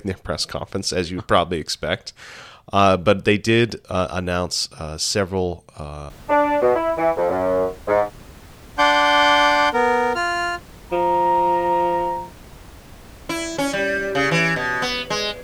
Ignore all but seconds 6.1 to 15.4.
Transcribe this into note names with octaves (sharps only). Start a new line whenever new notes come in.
D4
B2
E4
E3
F2
F#2
G#2
D4 F#5 C6 D6 G6
B3 A#4
F4 F6
F3 A#5
E4
C#4
G3
C#3
E3
B2
B3
G#3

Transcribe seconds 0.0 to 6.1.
their press conference, as you'd probably expect. Uh, but they did uh, announce uh, several